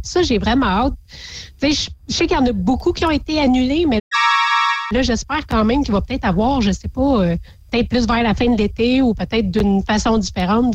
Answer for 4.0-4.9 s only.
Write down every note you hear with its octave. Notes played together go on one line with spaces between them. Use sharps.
A#5 C#6 D6 E6 G#6 A#6